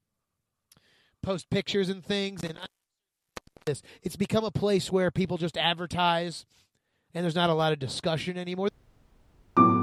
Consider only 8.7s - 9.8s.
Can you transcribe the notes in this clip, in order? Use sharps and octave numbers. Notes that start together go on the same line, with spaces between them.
A2 F#3 B3 D6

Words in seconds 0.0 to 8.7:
post pictures and things, and this, it's become a place where people just advertise, and there's not a lot of discussion anymore.